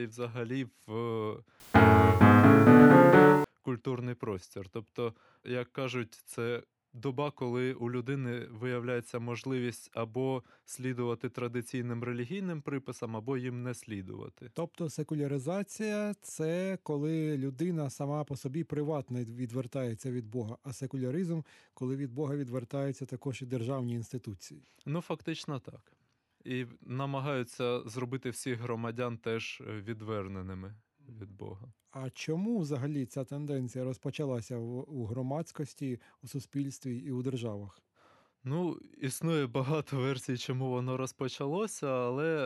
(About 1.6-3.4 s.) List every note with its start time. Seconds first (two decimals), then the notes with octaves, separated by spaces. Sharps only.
1.74 F#2 A2
2.21 G#2 B2
2.43 A2 C#3
2.67 B2 D3
2.79 D3
2.90 C#3 F3
3.12 D3 F#3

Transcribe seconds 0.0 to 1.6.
взагалі в е,